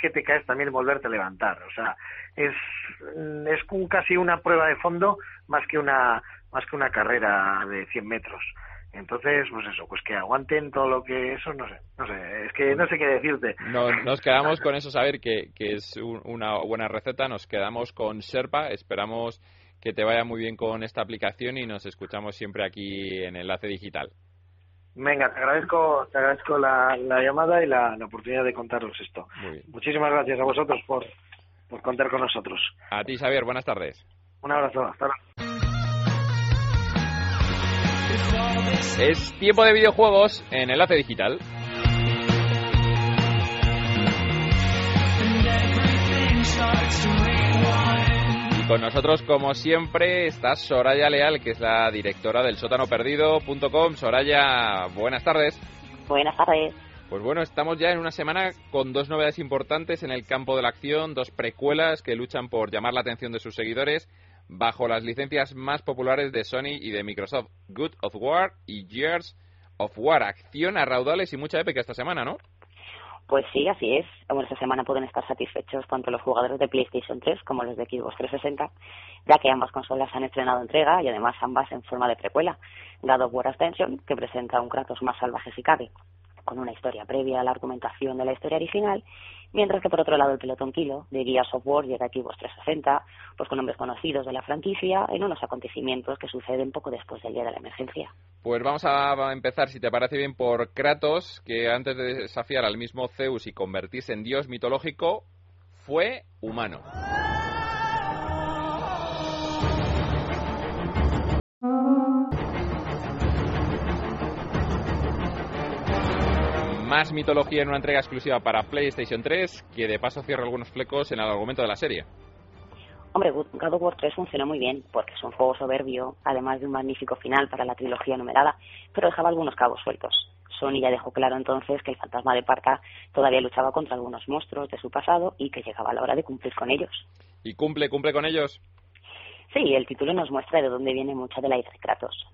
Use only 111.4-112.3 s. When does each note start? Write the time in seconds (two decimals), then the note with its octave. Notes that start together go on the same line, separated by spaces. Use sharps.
111.63 B3
111.71 C4
111.83 C#4
111.96 C4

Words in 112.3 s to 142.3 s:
Más mitología en una entrega exclusiva para PlayStation 3, que de paso cierra algunos flecos en el argumento de la serie. Hombre, God of War 3 funcionó muy bien, porque es un juego soberbio, además de un magnífico final para la trilogía numerada, pero dejaba algunos cabos sueltos. Sony ya dejó claro entonces que el fantasma de Parca todavía luchaba contra algunos monstruos de su pasado y que llegaba la hora de cumplir con ellos. ¿Y cumple, cumple con ellos? Sí, el título nos muestra de dónde viene mucha de la ira de Kratos.